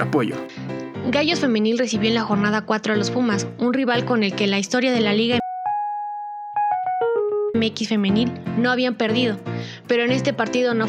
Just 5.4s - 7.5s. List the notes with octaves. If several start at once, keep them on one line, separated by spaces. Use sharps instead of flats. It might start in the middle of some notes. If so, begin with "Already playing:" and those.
Already playing: F#5
G#5
G#5
F#5
F#5
A#4
G#4
G#4